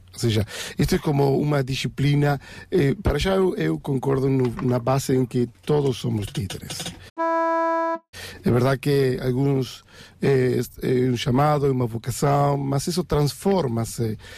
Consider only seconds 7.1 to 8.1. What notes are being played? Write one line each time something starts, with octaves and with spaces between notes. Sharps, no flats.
E4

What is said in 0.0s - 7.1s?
Ou seja, isto é como uma disciplina. Eh, para já eu, eu concordo no, na base em que todos somos líderes.